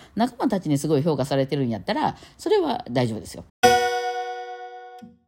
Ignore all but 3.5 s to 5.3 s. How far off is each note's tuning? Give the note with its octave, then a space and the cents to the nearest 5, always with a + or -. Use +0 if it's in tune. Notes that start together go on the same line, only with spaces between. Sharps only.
F#4 -20 B4 -35 F#5 +0